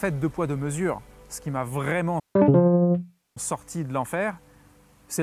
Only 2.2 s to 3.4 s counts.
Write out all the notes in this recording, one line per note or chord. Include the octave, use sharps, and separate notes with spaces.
G3
D4
C#3
F3